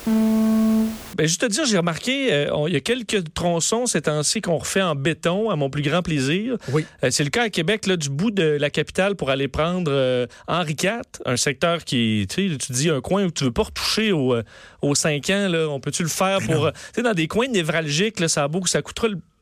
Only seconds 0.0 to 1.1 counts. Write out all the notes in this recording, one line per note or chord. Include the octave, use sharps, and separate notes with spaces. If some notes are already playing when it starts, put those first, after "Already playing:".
A3